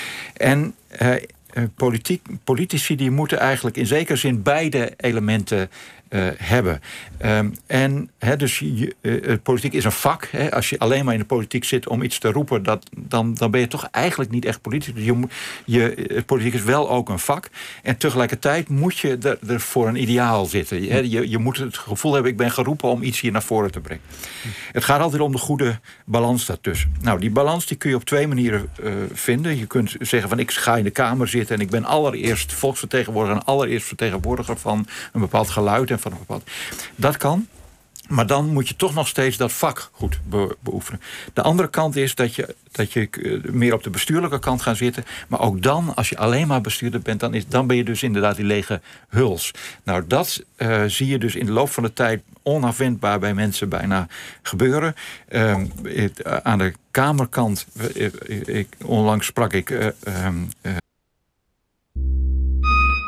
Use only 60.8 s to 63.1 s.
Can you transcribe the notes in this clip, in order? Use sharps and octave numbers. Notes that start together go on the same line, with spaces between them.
C2
D#6